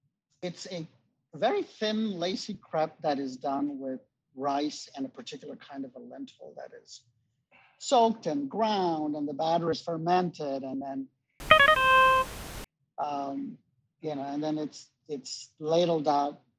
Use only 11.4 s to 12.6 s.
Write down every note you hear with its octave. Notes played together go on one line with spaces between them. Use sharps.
D#5
C#5
D#5
C5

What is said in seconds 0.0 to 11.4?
it's a very thin lacy crepe that is done with rice and a particular kind of a lentil that is soaked and ground and the batter is fermented and then